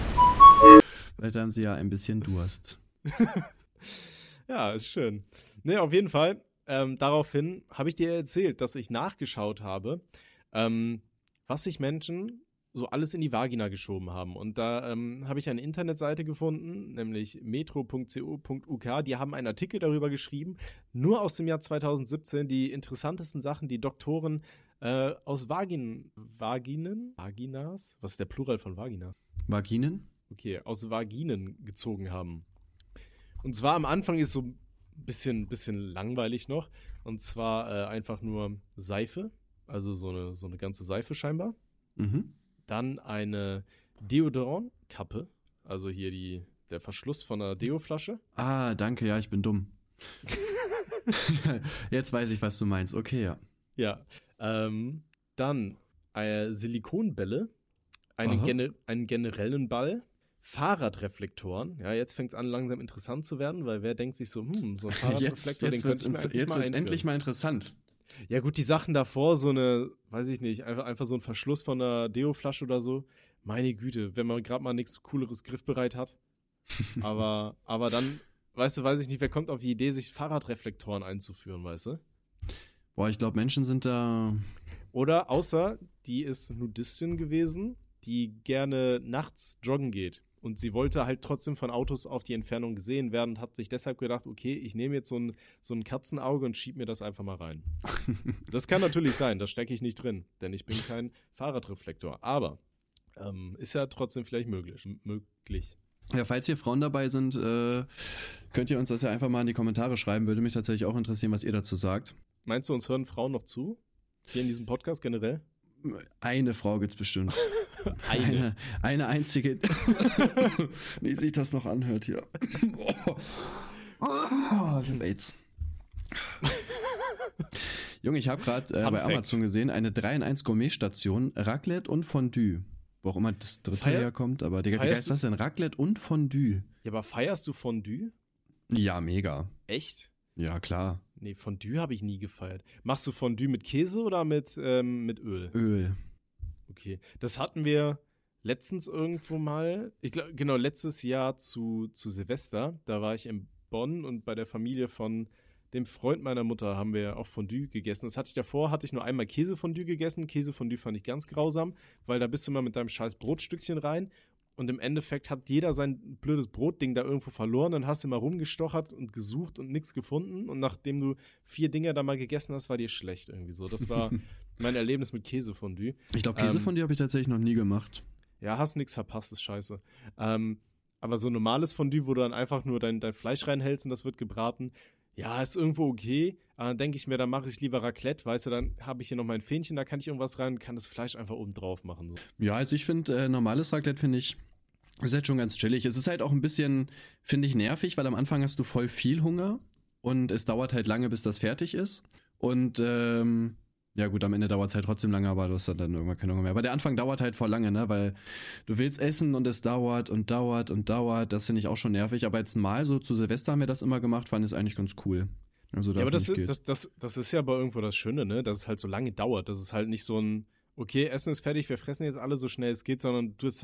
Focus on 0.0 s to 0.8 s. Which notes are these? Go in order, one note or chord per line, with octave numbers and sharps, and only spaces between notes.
B5
C#6
D#4 A4 C#5 C#6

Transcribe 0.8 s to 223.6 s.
Vielleicht haben Sie ja ein bisschen Durst. Ja, ist schön. Nee, auf jeden Fall. Ähm, daraufhin habe ich dir erzählt, dass ich nachgeschaut habe, ähm, was sich Menschen so alles in die Vagina geschoben haben. Und da ähm, habe ich eine Internetseite gefunden, nämlich metro.co.uk. Die haben einen Artikel darüber geschrieben, nur aus dem Jahr 2017, die interessantesten Sachen, die Doktoren äh, aus Vagin, Vaginen, Vaginas, was ist der Plural von Vagina? Vaginen? Okay, aus Vaginen gezogen haben. Und zwar am Anfang ist so ein bisschen, bisschen langweilig noch. Und zwar äh, einfach nur Seife, also so eine, so eine ganze Seife scheinbar. Mhm. Dann eine Deodorant-Kappe, also hier die, der Verschluss von einer Deo-Flasche. Ah, danke, ja, ich bin dumm. Jetzt weiß ich, was du meinst. Okay, ja. Ja. Ähm, dann äh, Silikonbälle, einen, gene einen generellen Ball, Fahrradreflektoren. Ja, jetzt fängt es an, langsam interessant zu werden, weil wer denkt sich so, hm, so ein Jetzt, Fahrradreflektor, jetzt den wird's, könnte ich mir jetzt einführen. endlich mal interessant. Ja gut, die Sachen davor, so eine, weiß ich nicht, einfach, einfach so ein Verschluss von einer Deo-Flasche oder so. Meine Güte, wenn man gerade mal nichts Cooleres griffbereit hat. aber, aber dann, weißt du, weiß ich nicht, wer kommt auf die Idee, sich Fahrradreflektoren einzuführen, weißt du? Boah, ich glaube, Menschen sind da. Oder außer die ist Nudistin gewesen, die gerne nachts joggen geht. Und sie wollte halt trotzdem von Autos auf die Entfernung gesehen werden und hat sich deshalb gedacht, okay, ich nehme jetzt so ein, so ein Katzenauge und schieb mir das einfach mal rein. das kann natürlich sein, da stecke ich nicht drin, denn ich bin kein Fahrradreflektor. Aber ähm, ist ja trotzdem vielleicht möglich. m- möglich. Ja, falls hier Frauen dabei sind, äh, könnt ihr uns das ja einfach mal in die Kommentare schreiben. Würde mich tatsächlich auch interessieren, was ihr dazu sagt. Meinst du, uns hören Frauen noch zu? Hier in diesem Podcast generell? Eine Frau gibt's bestimmt. Eine. Eine, eine einzige, die sich das noch anhört hier. Oh, oh, ich hab AIDS. Junge, ich habe gerade äh, bei. Amazon gesehen, eine 3 in 1 Gourmet-Station, Raclette und Fondue. Wo auch immer das dritte Feier- herkommt, aber Digga, wie ist das denn? Raclette und Fondue. Ja, aber feierst du Fondue? Ja, mega. Echt? Ja, klar. Nee, Fondue habe ich nie gefeiert. Machst du Fondue mit Käse oder mit, ähm, mit Öl? Öl. Okay. Das hatten wir letztens irgendwo mal. Ich glaube, genau, letztes Jahr zu, zu Silvester. Da war ich in Bonn und bei der Familie von dem Freund meiner Mutter haben wir auch Fondue gegessen. Das hatte ich davor, hatte ich nur einmal Käsefondue gegessen. Käsefondue fand ich ganz grausam, weil da bist du mal mit deinem scheiß Brotstückchen rein und im Endeffekt hat jeder sein blödes Brotding da irgendwo verloren. Dann hast du mal rumgestochert und gesucht und nichts gefunden. Und nachdem du vier Dinger da mal gegessen hast, war dir schlecht irgendwie so. Das war mein Erlebnis mit Käsefondue. Ich glaube, Ähm, Käsefondue habe ich tatsächlich noch nie gemacht. Ja, hast nix verpasst, ist scheiße. Ähm, aber so normales Fondue, wo du dann einfach nur dein, dein Fleisch reinhältst und das wird gebraten, ja, ist irgendwo okay. Aber dann denke ich mir, dann mache ich lieber Raclette, weißt du, dann habe ich hier noch mein Fähnchen, da kann ich irgendwas rein und kann das Fleisch einfach oben drauf machen. So. Ja, also ich finde, äh, normales Raclette finde ich, ist halt schon ganz chillig. Es ist halt auch ein bisschen, finde ich, nervig, weil am Anfang hast du voll viel Hunger und es dauert halt lange, bis das fertig ist. Und ähm, Ja gut, am Ende dauert es halt trotzdem lange, aber du hast dann irgendwann keine Hunger mehr. Aber der Anfang dauert halt voll lange, ne? Weil du willst essen und es dauert und dauert und dauert. Das finde ich auch schon nervig. Aber jetzt mal so zu Silvester haben wir das immer gemacht, fand ich eigentlich ganz cool. Also ja, aber das, das, das, das ist ja aber irgendwo das Schöne, ne? Dass es halt so lange dauert. Das ist halt nicht so ein, okay, Essen ist fertig, wir fressen jetzt alle so schnell es geht, sondern du hast